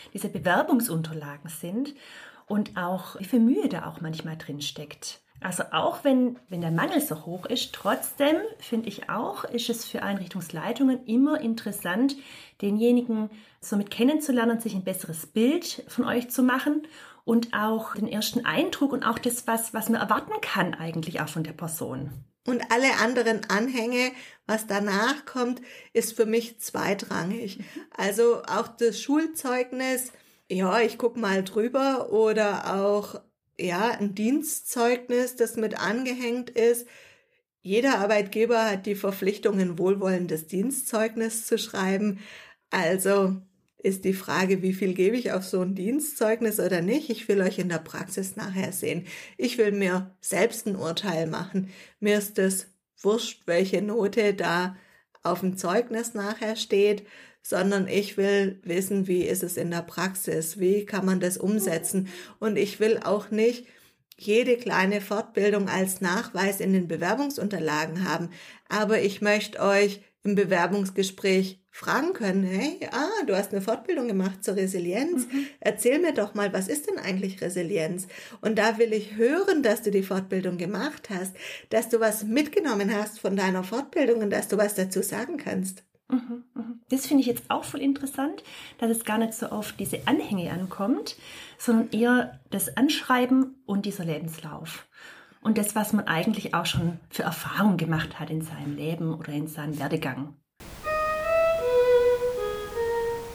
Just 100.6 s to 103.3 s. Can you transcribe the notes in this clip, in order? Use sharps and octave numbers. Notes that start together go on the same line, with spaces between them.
D#5
E5
B4
G#4
A#4